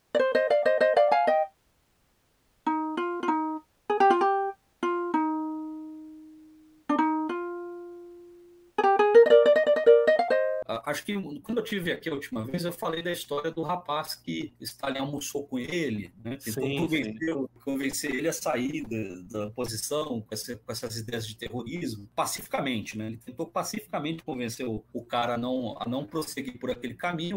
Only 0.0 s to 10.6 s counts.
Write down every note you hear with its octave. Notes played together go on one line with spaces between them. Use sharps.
D5
C5
C5 D#5
D5 F5
C5 D#5
C5 D#5
D5 F5
F5 G#5
D#5 G5
D#4
F4
F4
D#4
G#4
G4
F4
G4
F4
D#4
D4
D#4
F4
G#4
G4
G#4
A#4
D#5
A#4 D5
D5
D#5
D5
D#5
A#4 D5
D#5
F5
C5 D#5